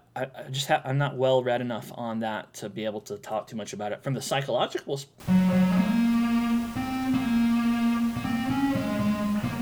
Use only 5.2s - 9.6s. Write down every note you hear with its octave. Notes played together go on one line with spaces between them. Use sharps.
F#3
F#3
G#3
A#3
C4
A#3
A#3
C4
C#4
G#3
G#3
A#3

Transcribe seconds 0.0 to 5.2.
I, I, just ha- I'm not well read enough on that to be able to talk too much about it. From the psychological